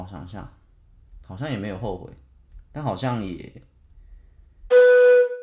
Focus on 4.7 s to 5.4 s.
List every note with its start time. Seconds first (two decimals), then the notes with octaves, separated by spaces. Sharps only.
4.71 B4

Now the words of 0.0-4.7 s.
我想想，好像也没有后悔，但好像也，